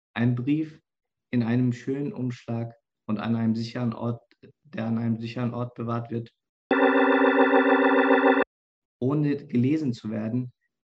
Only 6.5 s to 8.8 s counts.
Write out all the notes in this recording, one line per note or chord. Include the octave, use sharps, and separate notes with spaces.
C4 C#4 G4 A#4 B4 A5